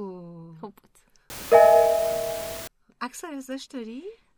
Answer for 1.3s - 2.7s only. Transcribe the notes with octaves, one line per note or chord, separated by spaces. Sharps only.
A#4 D#5 E5 G#5